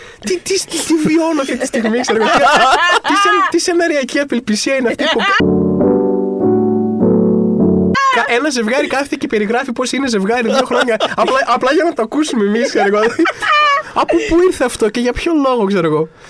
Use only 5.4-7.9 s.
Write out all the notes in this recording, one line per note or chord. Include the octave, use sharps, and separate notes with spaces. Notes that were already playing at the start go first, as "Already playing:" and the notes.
Already playing: F#2 D3 F#3 A3
G3 B3 D4 F#4 B4
A2 G3 D4 F#4
A2 F#3 B3 F#4 A4
F#2 D3 F#3 A3 E4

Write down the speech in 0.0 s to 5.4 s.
τι, τι, τι, τι βιώνω αυτή τη στιγμή, ξέρω εγώ. τι, σε- τι σεναριακή απελπισία είναι αυτή που